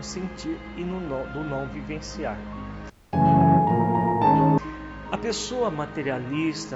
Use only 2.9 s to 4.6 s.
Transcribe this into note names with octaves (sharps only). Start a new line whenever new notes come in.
F#2 C#3 E3 A3 G#5
G#5
A2 F3 A#3 A#5
A#5
D#3 G#3 C#4 A5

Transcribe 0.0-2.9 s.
sentir e no, do não vivenciar.